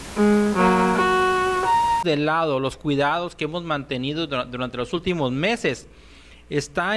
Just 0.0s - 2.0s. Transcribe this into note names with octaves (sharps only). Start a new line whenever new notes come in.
G#3
F#3 A#3
F#4
A#5